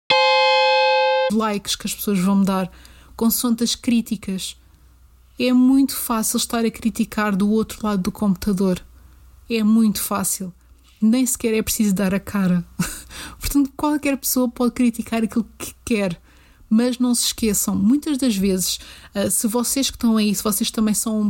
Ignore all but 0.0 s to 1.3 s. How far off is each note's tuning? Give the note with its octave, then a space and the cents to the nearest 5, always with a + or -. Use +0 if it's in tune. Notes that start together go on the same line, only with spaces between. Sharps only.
C5 +0 G#5 +40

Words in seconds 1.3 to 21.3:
likes que as pessoas vão me dar, consoante as críticas. É muito fácil estar a criticar do outro lado do computador. É muito fácil. Nem sequer é preciso dar a cara. Portanto, qualquer pessoa pode criticar aquilo que quer mas não se esqueçam, muitas das vezes, uh, se vocês que estão aí, se vocês também são